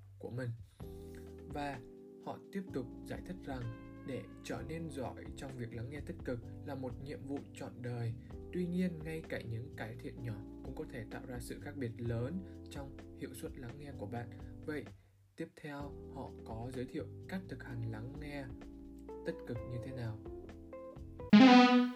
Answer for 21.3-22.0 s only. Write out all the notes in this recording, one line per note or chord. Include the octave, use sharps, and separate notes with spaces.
G#3
C4
B3